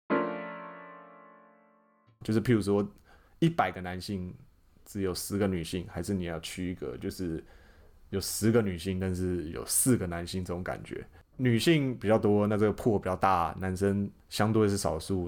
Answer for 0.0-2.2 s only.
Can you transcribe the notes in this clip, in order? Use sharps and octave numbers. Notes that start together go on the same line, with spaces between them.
F3 A3 C#4 D4 F4 A#4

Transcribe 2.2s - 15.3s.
就是譬如说，一百个男性只有十个女性，还是你要去一个就是有十个女性，但是有四个男性这种感觉。女性比较多，那这个破比较大，男生相对是少数。